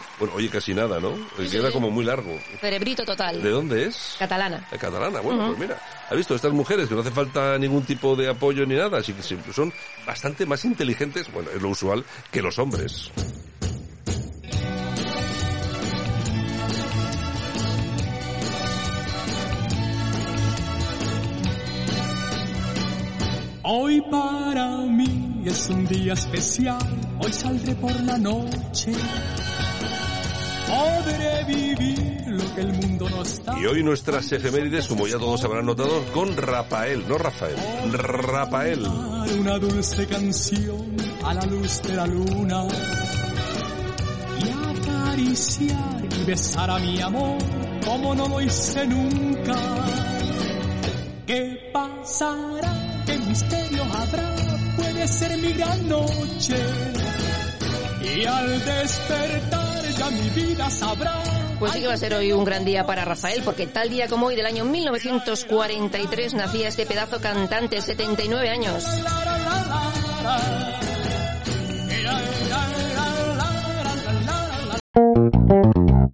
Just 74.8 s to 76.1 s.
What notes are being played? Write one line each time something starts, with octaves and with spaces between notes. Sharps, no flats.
A#3
A#2
A#1
G3
A2
F2
C2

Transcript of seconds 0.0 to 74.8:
Bueno, oye, casi nada, ¿no? Sí, Queda sí. como muy largo. Cerebrito total. ¿De dónde es? Catalana. De catalana. Bueno, pues mira, ha visto estas mujeres que no hace falta ningún tipo de apoyo ni nada, así que son bastante más inteligentes, bueno, es lo usual, que los hombres. Hoy para mí es un día especial, hoy saldré por la noche. Podré vivir lo que el mundo no está. Y hoy nuestras efemérides, como ya todos habrán notado, con Rafael, no Rafael, Rafael. Una dulce canción a la luz de la luna. Y acariciar y besar a mi amor como no lo hice nunca. ¿Qué pasará? ¿Qué misterio habrá? Puede ser mi gran noche. Y al despertar ya mi vida sabrá. Pues sí que va a ser hoy un gran día para Rafael, porque tal día como hoy del año 1943 nacía este pedazo cantante, 79 años.